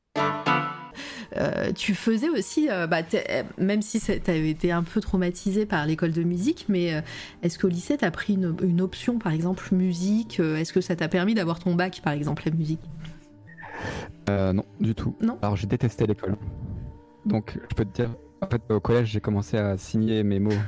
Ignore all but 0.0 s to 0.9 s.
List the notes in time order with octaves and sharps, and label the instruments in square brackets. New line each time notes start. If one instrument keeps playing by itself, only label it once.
[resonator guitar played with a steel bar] G2 D3 A3 D4
D3 F3 B3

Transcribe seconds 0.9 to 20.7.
tu faisais aussi, bah, même si tu avais été un peu traumatisé par l'école de musique, mais est-ce qu'au lycée, tu as pris une, une option, par exemple, musique Est-ce que ça t'a permis d'avoir ton bac, par exemple, la musique? Euh, non, du tout. Non Alors j'ai détesté l'école. Donc je peux te dire, en fait au collège j'ai commencé à signer mes mots